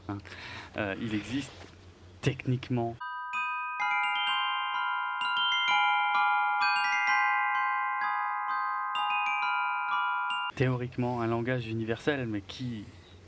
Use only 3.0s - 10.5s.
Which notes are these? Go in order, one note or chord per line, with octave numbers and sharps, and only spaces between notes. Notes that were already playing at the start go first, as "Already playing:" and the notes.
Already playing: B5 D#6 G6
B5 D#6 G6 D#7
G#5 B5 F6 C7
D7
F7
G7
C6 G6 F7
B5 F6
B5 F6 F7
G7
C7
G#5 B5 F6 D7
G#5 B5 D6 F6
B5 D6 G6 D#7
F7
B6
C7
G#5 C6 G6 B6
C6 G6
G#5 B5 D#6 G#6
C6 D#6 G6
G#5 B5 D#6 F7
D#7
D7
B5 F6
B5 D6 F6
F7